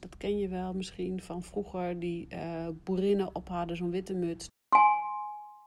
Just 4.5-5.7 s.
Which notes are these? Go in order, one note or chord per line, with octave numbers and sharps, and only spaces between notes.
G#5 C6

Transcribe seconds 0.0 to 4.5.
Dat ken je wel misschien van vroeger. Die uh, boerinnen op hadden zo'n witte muts.